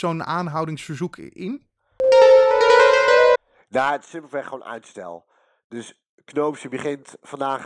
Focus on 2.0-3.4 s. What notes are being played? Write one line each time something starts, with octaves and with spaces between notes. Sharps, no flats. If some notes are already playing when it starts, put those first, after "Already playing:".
Already playing: C5
A#4
A4
B4 C#5
A#4
B4
C5 C#5
C5
B4 D5
D#5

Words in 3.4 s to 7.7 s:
Nou, het is simpelweg gewoon uitstel. Dus Knoopsje begint vandaag